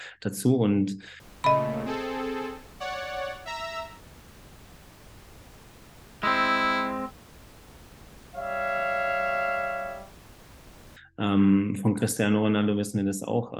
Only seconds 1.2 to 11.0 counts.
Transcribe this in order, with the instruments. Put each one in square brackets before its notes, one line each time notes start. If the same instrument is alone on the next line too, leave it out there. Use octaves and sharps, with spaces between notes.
[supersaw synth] A#2 C#3 A3 [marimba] D#5 B5
[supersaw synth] C4 G#4 A4
C#5 D5 F#5
E5 A#5 E6
[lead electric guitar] G#3 C4 [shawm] E4
[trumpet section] G3 C#5 E5 F5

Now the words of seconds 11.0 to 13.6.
ähm, von Cristiano Ronaldo wissen wir das auch.